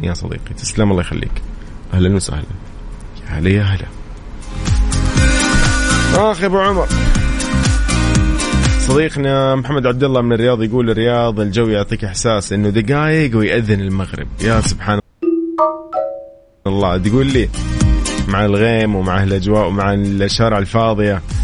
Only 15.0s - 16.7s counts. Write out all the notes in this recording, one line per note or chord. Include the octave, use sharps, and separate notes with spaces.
E4 F4
D#5 A#5 B5 D6 D#6
C#5 D#5 F#5 E6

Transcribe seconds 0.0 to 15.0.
يا صديقي تسلم. الله يخليك. أهلا وسهلا. يا هلا يا هلا. آخ أبو عمر. صديقنا محمد عبد الله من الرياض يقول الرياض الجو يعطيك إحساس إنه دقائق ويأذن المغرب. يا سبحان